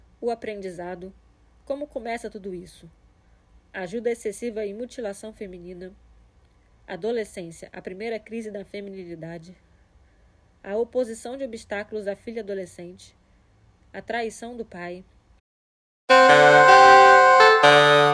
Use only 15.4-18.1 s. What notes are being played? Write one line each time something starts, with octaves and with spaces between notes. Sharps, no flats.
C4 C5 F#5
D3
G4
A4
D3 D#6